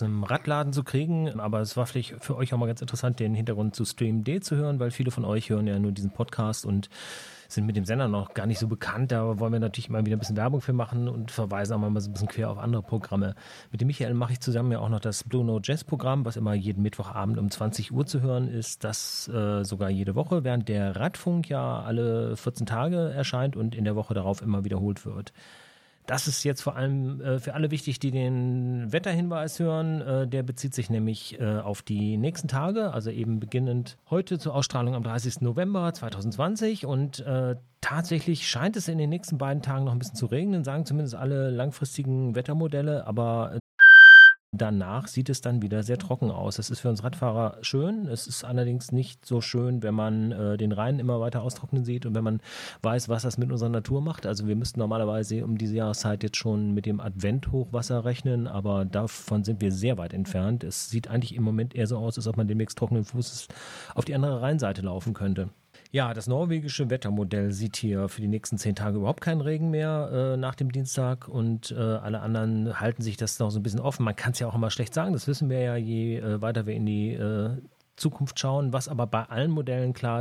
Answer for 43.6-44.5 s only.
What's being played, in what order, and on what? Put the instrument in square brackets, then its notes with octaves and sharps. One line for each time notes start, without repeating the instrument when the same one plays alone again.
[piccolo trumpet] G6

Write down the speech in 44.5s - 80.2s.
danach sieht es dann wieder sehr trocken aus. Das ist für uns Radfahrer schön. Es ist allerdings nicht so schön, wenn man äh, den Rhein immer weiter austrocknen sieht und wenn man weiß, was das mit unserer Natur macht. Also wir müssten normalerweise um diese Jahreszeit jetzt schon mit dem Advent-Hochwasser rechnen, aber davon sind wir sehr weit entfernt. Es sieht eigentlich im Moment eher so aus, als ob man demnächst trockenen Fußes auf die andere Rheinseite laufen könnte. Ja, das norwegische Wettermodell sieht hier für die nächsten zehn Tage überhaupt keinen Regen mehr äh, nach dem Dienstag und äh, alle anderen halten sich das noch so ein bisschen offen. Man kann es ja auch immer schlecht sagen, das wissen wir ja, je äh, weiter wir in die äh, Zukunft schauen. Was aber bei allen Modellen klar